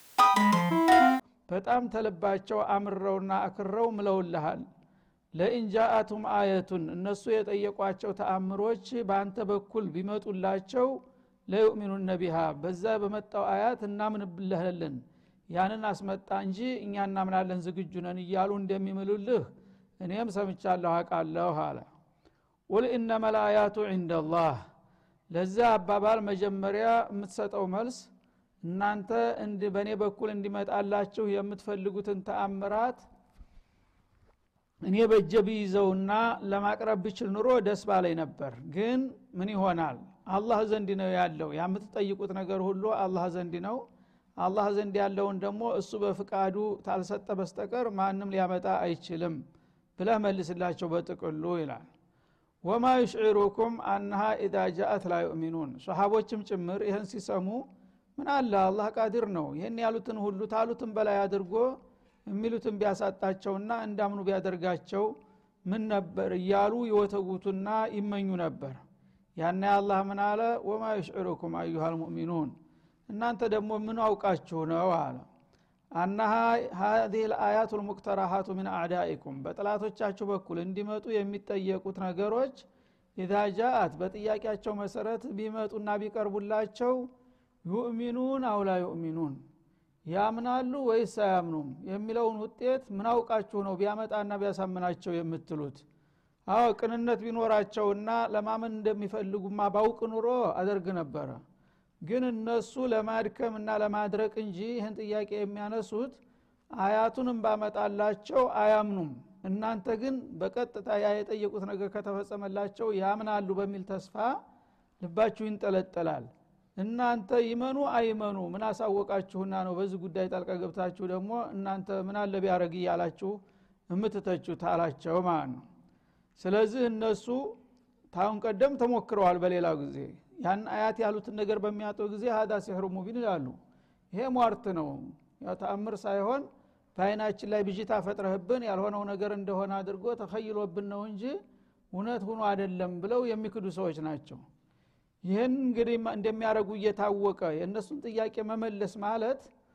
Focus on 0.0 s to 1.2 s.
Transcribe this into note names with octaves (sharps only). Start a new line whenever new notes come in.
G5 B5 D#6
G#3 B5
F3 C6
E4
F#4 F5
C4